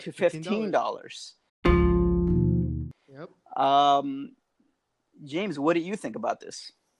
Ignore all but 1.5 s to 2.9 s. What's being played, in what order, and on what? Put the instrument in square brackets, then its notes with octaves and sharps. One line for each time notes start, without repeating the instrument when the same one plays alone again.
[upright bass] G#1 C#2 [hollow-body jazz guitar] F3
[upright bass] D#2 B2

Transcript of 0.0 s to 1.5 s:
to $15. $15